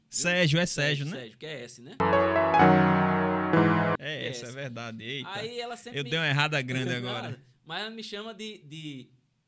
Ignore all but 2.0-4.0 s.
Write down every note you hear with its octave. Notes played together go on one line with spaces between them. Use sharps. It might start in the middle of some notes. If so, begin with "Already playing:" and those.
Already playing: F#2 E3 A4
C#5
E5
G#5
F#2 D#3 F#3 F#5
G#2 E3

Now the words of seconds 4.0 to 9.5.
É, essa, é verdade. Eita. Aí ela sempre. Eu me... dei uma errada grande agora. Mas ela me chama de, de,